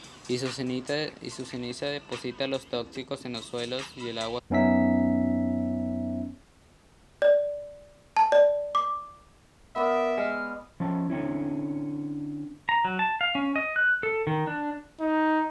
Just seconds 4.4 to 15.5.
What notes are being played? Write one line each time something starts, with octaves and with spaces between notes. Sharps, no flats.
F#2 B3 C#4 D#4 E5 B6
D5
A5
D5
D6
B3 A#4 D5 E5
G#3 F6
F3 C#4 A5
D3 C4 C#4 E4
A#5
F#3
A5
F5
C#4
D#5
F#6
A4
D#3
D4
D#4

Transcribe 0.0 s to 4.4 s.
y su, ceniza, y su ceniza deposita los tóxicos en los suelos y el agua